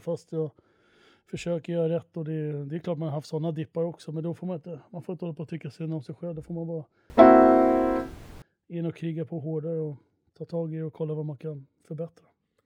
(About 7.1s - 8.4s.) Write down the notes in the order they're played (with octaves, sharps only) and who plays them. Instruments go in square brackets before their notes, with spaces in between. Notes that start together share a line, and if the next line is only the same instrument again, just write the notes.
[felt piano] A#3 C4 E4 F#4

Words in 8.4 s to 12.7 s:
in och kriga på hårdare och ta tag i och kolla vad man kan förbättra.